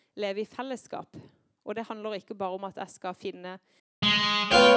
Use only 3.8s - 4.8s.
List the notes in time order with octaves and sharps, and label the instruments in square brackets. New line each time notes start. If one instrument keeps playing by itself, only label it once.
[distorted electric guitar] G#3
[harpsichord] B3 F4 C#5 [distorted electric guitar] G5